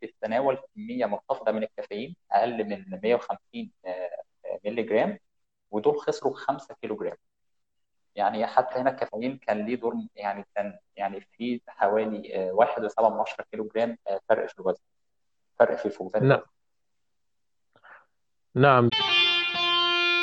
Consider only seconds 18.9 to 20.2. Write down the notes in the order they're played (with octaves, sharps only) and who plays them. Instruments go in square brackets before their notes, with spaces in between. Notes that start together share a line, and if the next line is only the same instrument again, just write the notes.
[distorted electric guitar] A4
G4
F4
F4